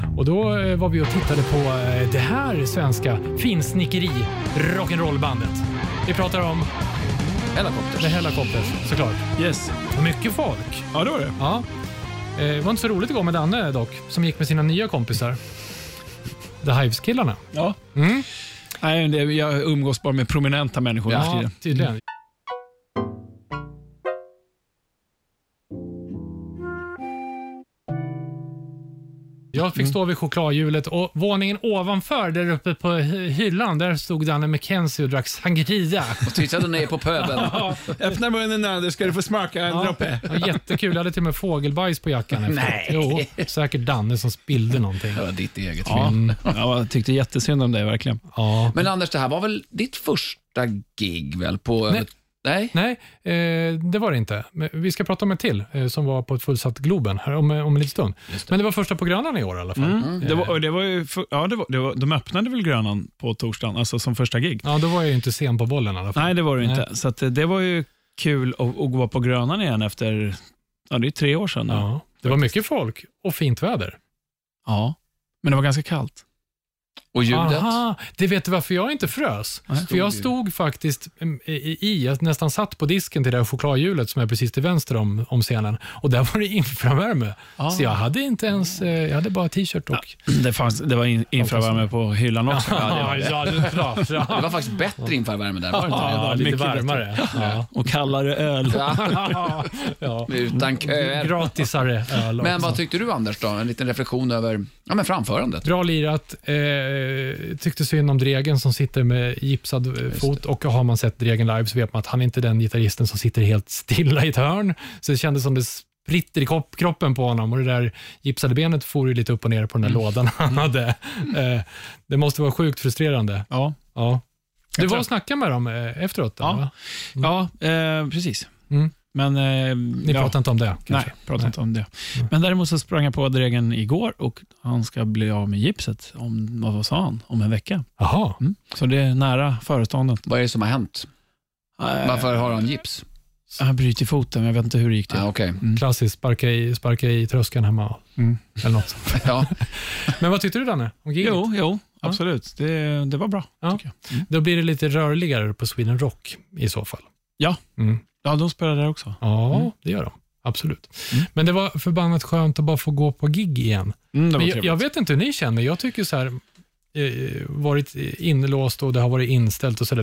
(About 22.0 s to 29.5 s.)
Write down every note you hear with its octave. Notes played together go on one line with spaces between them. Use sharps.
A5 A#5 F#6
B4 F#5 B5 C#6
F#2 A2 A3 B3 G4 C6
A#1 D3 B5 C#6 F6 D#7
F#4 C5 D#5 F5
A#1 F2
E2 G2
F4
C4 F4 G5
C3 D#3 E4 D5 F#5